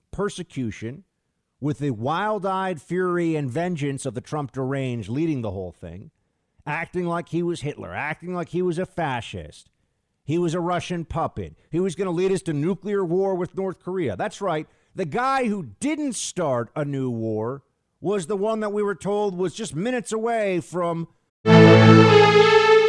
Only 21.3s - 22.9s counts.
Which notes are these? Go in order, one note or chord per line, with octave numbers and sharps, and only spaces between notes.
A2 E3 A4
A4
G#4
A4